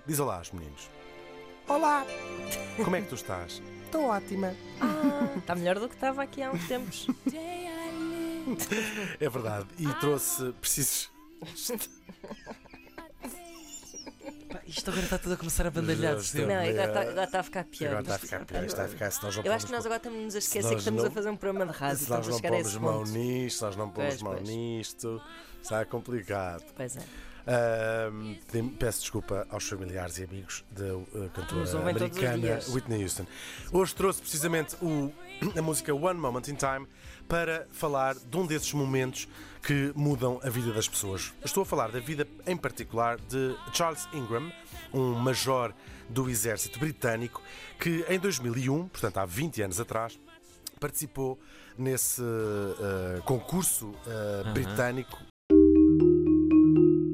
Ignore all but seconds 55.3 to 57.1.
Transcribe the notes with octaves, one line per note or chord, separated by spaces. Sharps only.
D#2 D#4 G4
D#4
D#3
F4
D#2 D#4
D#4
D#3
F4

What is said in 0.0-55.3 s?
Diz olá aos meninos. Olá! Como é que tu estás? Estou ótima. Está melhor do que estava aqui há uns tempos. É verdade. E trouxe precisos. Pá, Isto agora está tudo a começar a bandalhar. Já percebe? Não, agora está, agora está a ficar pior. Agora está a ficar pior. Está a ficar se nós não Eu acho que nós agora estamos a esquecer que estamos não- a fazer um programa de rádio. Se nós Estamos a não pomos mão nisto, se nós não pomos mão nisto, está complicado. Pois é. Peço desculpa aos familiares e amigos da uh, cantora americana. Whitney Houston. Hoje trouxe precisamente o- a música One Moment in Time para falar de um desses momentos que mudam a vida das pessoas. Estou a falar da vida em particular de Charles Ingram, um major do exército britânico que em 2001, portanto há 20 anos atrás, participou nesse uh, concurso uh, britânico